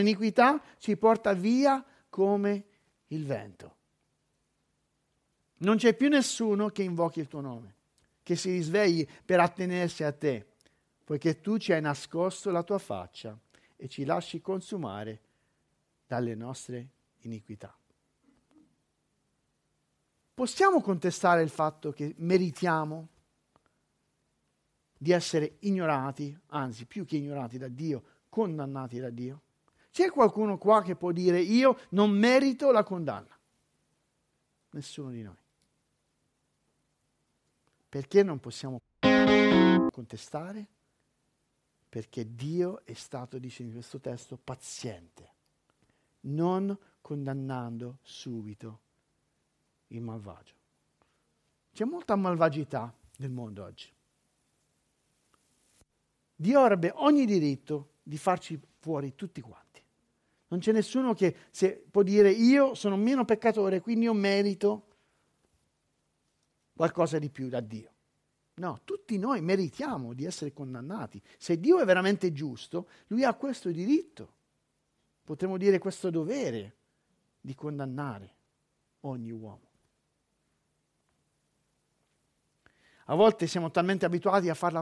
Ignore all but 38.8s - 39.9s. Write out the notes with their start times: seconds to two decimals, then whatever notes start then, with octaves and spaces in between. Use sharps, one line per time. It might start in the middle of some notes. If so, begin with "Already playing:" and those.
39.04 G#3 C4
39.27 G#3 G#4
39.51 F#3 E4